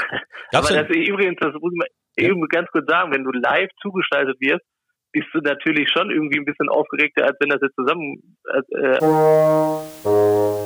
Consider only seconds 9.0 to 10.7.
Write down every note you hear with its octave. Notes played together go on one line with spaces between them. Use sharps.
D#3
G#2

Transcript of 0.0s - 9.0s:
Aber das, übrigens, das muss man eben ganz kurz sagen, wenn du live zugeschaltet wirst, bist du natürlich schon irgendwie ein bisschen aufgeregter, als wenn das jetzt zusammen, als, äh,